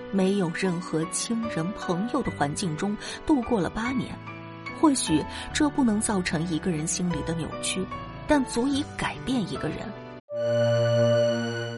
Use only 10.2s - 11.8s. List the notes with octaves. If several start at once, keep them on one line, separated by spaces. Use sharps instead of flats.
A#2 D5 F#6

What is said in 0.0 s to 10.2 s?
没有任何亲人朋友的环境中度过了八年。或许这不能造成一个人心里的扭曲，但足以改变一个人。